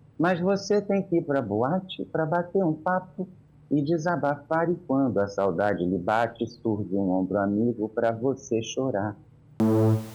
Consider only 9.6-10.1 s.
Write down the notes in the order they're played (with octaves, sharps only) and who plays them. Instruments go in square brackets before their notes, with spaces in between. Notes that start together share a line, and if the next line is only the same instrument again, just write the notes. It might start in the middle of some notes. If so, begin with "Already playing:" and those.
Already playing: [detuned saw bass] A2